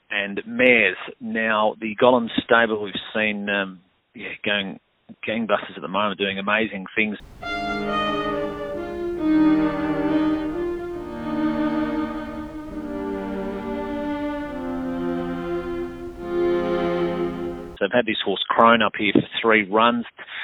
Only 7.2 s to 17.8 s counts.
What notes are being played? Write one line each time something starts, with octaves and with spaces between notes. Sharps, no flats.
D#3 G#3 D4 F5
D#5
D5
F4
D#3 G3 D4 D#4
D#4
F4
D#3 A#3 D4 D#4
G3 A#3 D4
D4
F3 C4
F4
F3 G#3 C4 F4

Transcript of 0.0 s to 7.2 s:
and mares. Now the Gollan stable we've seen um, yeah, going gangbusters at the moment, doing amazing things.